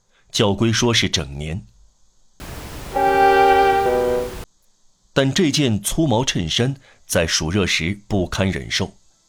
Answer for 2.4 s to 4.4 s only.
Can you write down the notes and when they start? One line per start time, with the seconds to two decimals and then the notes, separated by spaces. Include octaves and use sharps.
2.96 C#4 G4 A#4 G5
3.85 B2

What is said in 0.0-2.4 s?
教规说是整年。